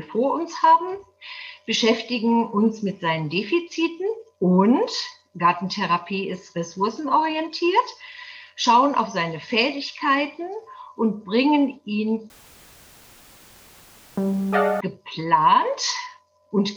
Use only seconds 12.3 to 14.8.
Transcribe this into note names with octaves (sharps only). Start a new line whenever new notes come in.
G3
G#4 D5 D#5 F5 F#5 A5